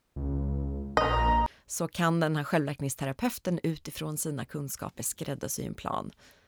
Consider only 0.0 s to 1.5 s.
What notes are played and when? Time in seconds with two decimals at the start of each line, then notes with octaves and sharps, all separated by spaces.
0.16 C#2
0.97 A#1 D#5 A#5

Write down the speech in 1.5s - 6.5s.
så kan den här självläkningsterapeuten utifrån sina kunskaper skräddarsy en plan